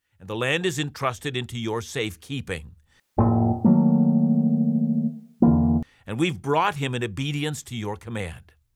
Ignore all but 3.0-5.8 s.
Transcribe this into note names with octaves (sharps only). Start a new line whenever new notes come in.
F1 A2 A#3
D#3 F#3 A3 A#3
E2 D3 E3 A#3